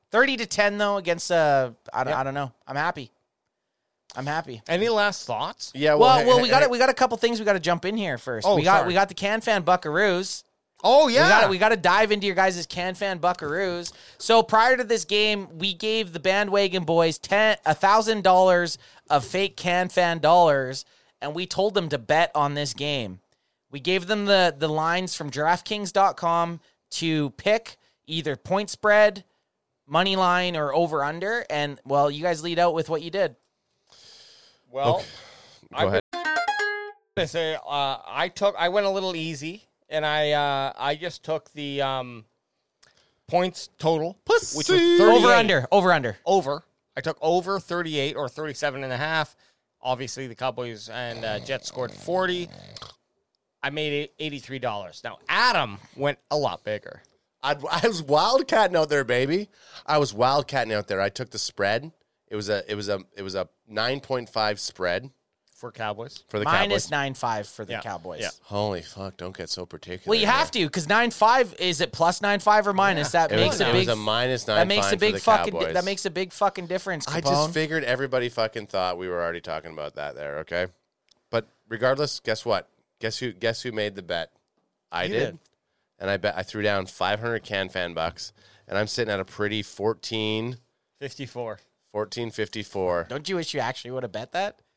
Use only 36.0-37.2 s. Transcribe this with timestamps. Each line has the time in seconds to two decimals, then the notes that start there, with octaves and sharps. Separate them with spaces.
36.13 F4
36.25 D#4
36.36 F5
36.48 G#5
36.59 G#4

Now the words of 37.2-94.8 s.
gonna say uh, I took I went a little easy, and I uh, I just took the um, points total, which was 38. Over under, over under. over. I took over 38 or 37 and a half. Obviously, the Cowboys and uh, Jets scored 40. I made $83. Now, Adam went a lot bigger. I'd, I was wildcatting out there, baby. I was wildcatting out there. I took the spread. It was a it was a it was a nine point five spread For Cowboys, for the Minus Cowboys. nine five for the Yeah, Cowboys. yeah. Holy fuck! Don't get so particular. Well, you here. have to because nine five is it plus nine five or minus? That It makes was, a it big. was a minus nine. that makes fine a big the fucking. Cowboys. That makes a big fucking difference. I just figured everybody fucking thought we were already talking about that there. Okay, but regardless, guess what? Guess who? Guess who made the bet? I did. did. and I bet I threw down five hundred can fan bucks, and I'm sitting at a pretty 14, 54. 1454. Don't you wish you actually would have bet that?